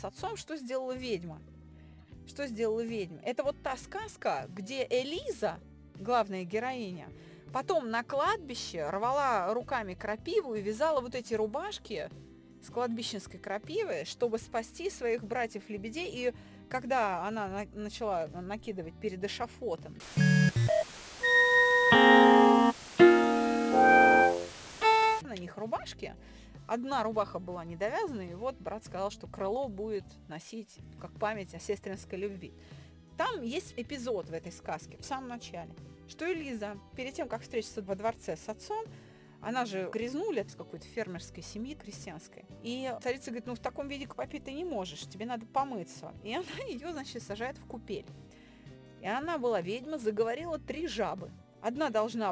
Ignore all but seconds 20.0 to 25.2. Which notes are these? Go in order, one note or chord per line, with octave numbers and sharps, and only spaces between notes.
D3 F#3 G#6
A#2
D#5 E5
B4 A#6
A#3 C4 G#4
A#3 C#4 D#4 F4
F2 G5
A4